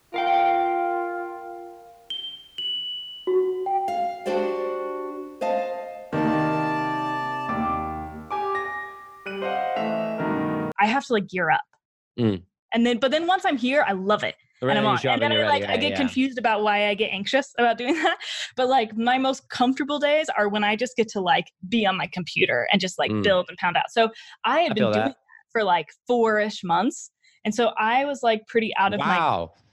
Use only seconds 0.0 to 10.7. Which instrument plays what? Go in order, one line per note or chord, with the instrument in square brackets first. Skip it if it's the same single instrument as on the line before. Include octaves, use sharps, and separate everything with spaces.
[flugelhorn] F4 [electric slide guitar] A#4 F5 G5
[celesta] G7
F#7
F#4
G5
[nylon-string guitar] F5
D4 F#4 G4 C5 D5 G5
C5 D#5 F5 A5
[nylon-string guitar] C3 [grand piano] D#3 A#3 [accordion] D5 A5
[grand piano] D#2 D6
G4 G#5 D6
A#6
G3 F#6 D#7 F#7
C5 D#5 F5 F#5
E3 A3 D#5 E5 F7
G2 B2 D#3 A3 A#4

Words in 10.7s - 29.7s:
I have to like gear up. Mm. And then, but then once I'm here, I love it. Right, and I'm on. And then I ready. like, I get yeah. confused about why I get anxious about doing that. But like, my most comfortable days are when I just get to like be on my computer and just like Mm. build and pound out. So I had I been doing that. that for like four ish months. And so I was like pretty out of my Wow.